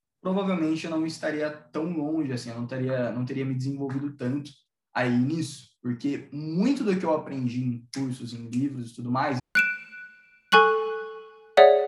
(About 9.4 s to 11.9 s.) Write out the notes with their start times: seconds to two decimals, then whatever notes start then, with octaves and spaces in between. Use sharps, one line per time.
9.55 F#6 D7 E7
10.52 A4 G#5 C#6 F#6 F#7
11.57 G#4 C#5 D5 E5 F#5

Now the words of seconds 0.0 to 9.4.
provavelmente eu não estaria tão longe assim, eu não teria, não teria me desenvolvido tanto aí nisso, porque muito do que eu aprendi em cursos, em livros e tudo mais,